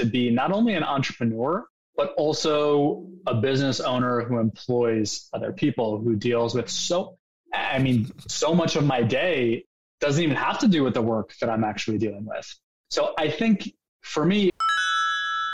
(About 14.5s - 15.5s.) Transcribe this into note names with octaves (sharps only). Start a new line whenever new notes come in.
E6
G#6
F#6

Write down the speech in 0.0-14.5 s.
be not only an entrepreneur, but also a business owner who employs other people, who deals with so, I mean, so much of my day doesn't even have to do with the work that I'm actually dealing with. So I think for me,